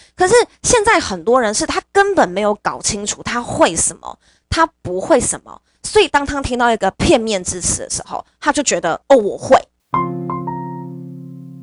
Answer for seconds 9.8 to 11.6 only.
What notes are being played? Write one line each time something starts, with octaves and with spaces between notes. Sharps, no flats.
C#3 F3 C4 F4 C6
C6
A#5